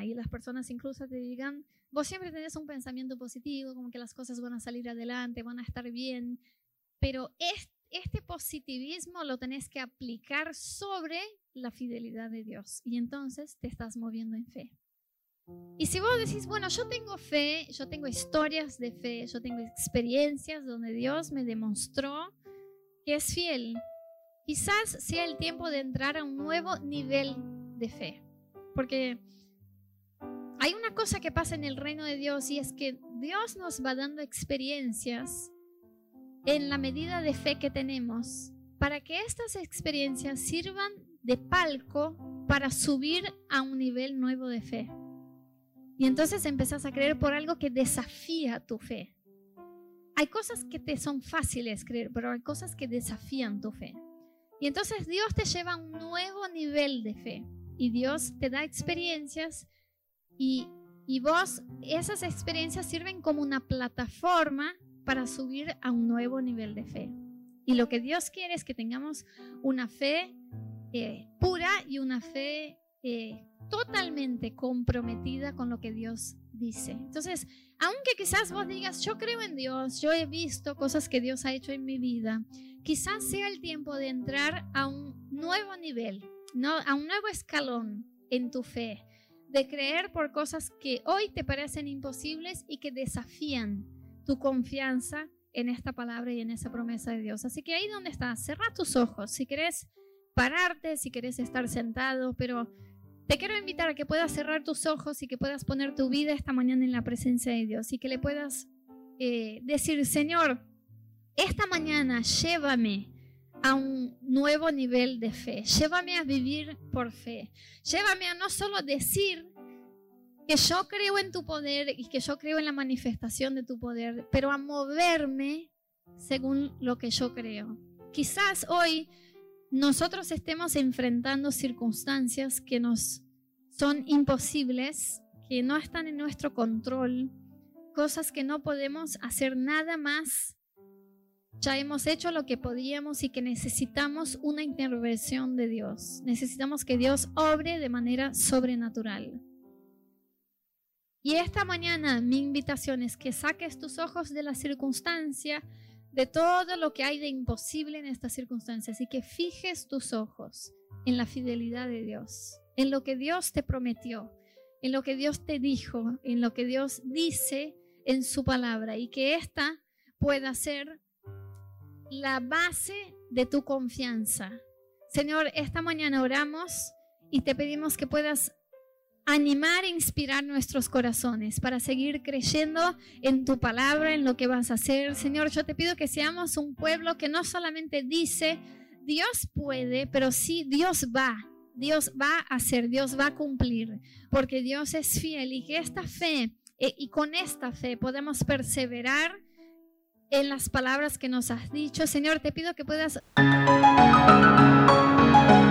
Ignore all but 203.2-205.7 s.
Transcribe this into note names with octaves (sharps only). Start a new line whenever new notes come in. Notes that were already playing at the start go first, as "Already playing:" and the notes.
C#3 A6
A6
C#4 B5
G#5
D#2 F#5
D#6
G#3 E6
F#6
C#3 E6
C#4 C#6
D#2
G#5
G#3 F#5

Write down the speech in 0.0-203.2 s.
y las personas incluso te digan, vos siempre tenés un pensamiento positivo, como que las cosas van a salir adelante, van a estar bien, pero este positivismo lo tenés que aplicar sobre la fidelidad de Dios y entonces te estás moviendo en fe. Y si vos decís, bueno, yo tengo fe, yo tengo historias de fe, yo tengo experiencias donde Dios me demostró que es fiel, quizás sea el tiempo de entrar a un nuevo nivel de fe. Porque hay una cosa que pasa en el reino de Dios y es que Dios nos va dando experiencias en la medida de fe que tenemos para que estas experiencias sirvan de palco para subir a un nivel nuevo de fe. Y entonces empezás a creer por algo que desafía tu fe. Hay cosas que te son fáciles creer, pero hay cosas que desafían tu fe. Y entonces Dios te lleva a un nuevo nivel de fe. Y Dios te da experiencias y, y vos, esas experiencias sirven como una plataforma para subir a un nuevo nivel de fe. Y lo que Dios quiere es que tengamos una fe eh, pura y una fe eh, totalmente comprometida con lo que Dios dice. Entonces, aunque quizás vos digas, yo creo en Dios, yo he visto cosas que Dios ha hecho en mi vida, quizás sea el tiempo de entrar a un nuevo nivel, ¿no? a un nuevo escalón en tu fe, de creer por cosas que hoy te parecen imposibles y que desafían tu confianza en esta palabra y en esa promesa de Dios. Así que ahí donde estás, cerra tus ojos. Si querés pararte, si querés estar sentado, pero te quiero invitar a que puedas cerrar tus ojos y que puedas poner tu vida esta mañana en la presencia de Dios y que le puedas eh, decir, Señor, esta mañana llévame a un nuevo nivel de fe, llévame a vivir por fe, llévame a no solo decir que yo creo en tu poder y que yo creo en la manifestación de tu poder, pero a moverme según lo que yo creo. Quizás hoy nosotros estemos enfrentando circunstancias que nos son imposibles, que no están en nuestro control, cosas que no podemos hacer nada más. Ya hemos hecho lo que podíamos y que necesitamos una intervención de Dios. Necesitamos que Dios obre de manera sobrenatural. Y esta mañana mi invitación es que saques tus ojos de la circunstancia, de todo lo que hay de imposible en estas circunstancias y que fijes tus ojos en la fidelidad de Dios, en lo que Dios te prometió, en lo que Dios te dijo, en lo que Dios dice en su palabra y que esta pueda ser la base de tu confianza. Señor, esta mañana oramos y te pedimos que puedas animar e inspirar nuestros corazones para seguir creyendo en tu palabra, en lo que vas a hacer. Señor, yo te pido que seamos un pueblo que no solamente dice, Dios puede, pero sí, Dios va. Dios va a hacer, Dios va a cumplir, porque Dios es fiel y que esta fe, eh, y con esta fe podemos perseverar en las palabras que nos has dicho. Señor, te pido que puedas